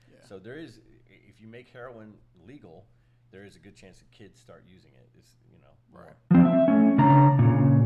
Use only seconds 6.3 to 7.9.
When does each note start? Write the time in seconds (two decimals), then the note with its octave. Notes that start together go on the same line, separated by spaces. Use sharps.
6.31 F3 C4
6.45 E5
6.68 A3 C#4
6.98 C#3 D4 A#5
7.39 A#2 C#3